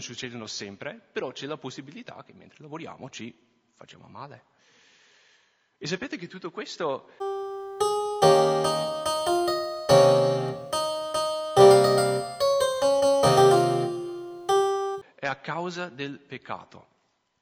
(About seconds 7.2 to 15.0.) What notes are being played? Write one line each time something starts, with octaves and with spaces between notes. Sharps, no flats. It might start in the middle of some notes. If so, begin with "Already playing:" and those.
Already playing: G4
G#4
D#3 A#3 C#4 G4
D#4
D#4
F4
D#5
C3 D#3 A#3 C#4 C#5
D#4
D#4
C3 G3 A#3 G4
F5
D#5
F5
C#5
C5
C#4
C#4
C3 D#3 A#3 D#4
G4
F4
G4